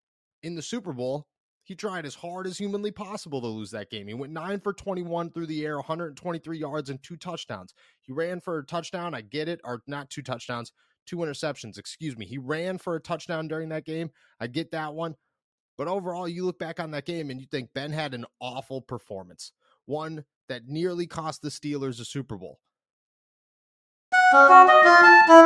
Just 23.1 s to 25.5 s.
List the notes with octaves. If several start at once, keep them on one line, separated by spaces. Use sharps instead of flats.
F#5
C#4
F#4
D#5
F4
A5
E4